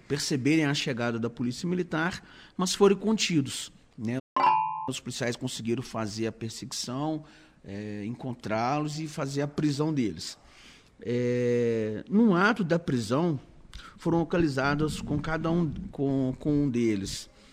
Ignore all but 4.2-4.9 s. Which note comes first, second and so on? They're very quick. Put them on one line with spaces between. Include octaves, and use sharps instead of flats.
C6 G#5 B5 A5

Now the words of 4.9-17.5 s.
Os policiais conseguiram fazer a perseguição, é, encontrá-los e fazer a prisão deles. É, no ato da prisão, foram localizadas com cada um, com, com um deles,